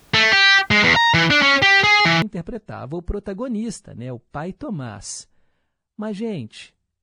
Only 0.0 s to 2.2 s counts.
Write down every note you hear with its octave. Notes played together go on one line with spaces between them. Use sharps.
A3
G4
G#3
E2
A#5
E3
D4
C#4
G4
G#4
E3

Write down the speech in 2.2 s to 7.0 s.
interpretava o protagonista, né, o pai Tomás. Mas, gente,